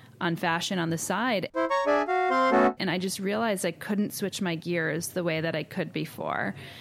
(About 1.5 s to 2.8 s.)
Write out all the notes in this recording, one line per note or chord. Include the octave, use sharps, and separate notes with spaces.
E4 C5
C#5 A#5 C#6
D4 G#4 D5 E5 G#5
F#4 F5
C4 C5 F5 C6
A3 B3 C#4 F#4 A4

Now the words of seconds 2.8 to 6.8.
And I just realized I couldn't switch my gears the way that I could before.